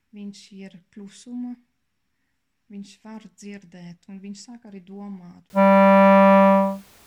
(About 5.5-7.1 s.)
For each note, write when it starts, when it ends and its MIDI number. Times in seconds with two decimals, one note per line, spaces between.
5.55 6.76 55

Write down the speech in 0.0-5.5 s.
viņš ir klusuma, viņš var dzirdēt, un viņš sāk arī domāt.